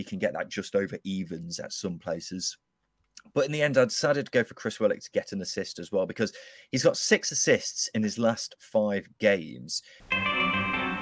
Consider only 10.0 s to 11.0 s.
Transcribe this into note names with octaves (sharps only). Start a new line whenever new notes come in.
G2 C5
D5
F#3 C4
D5
G2 C5
F#3 C4 A4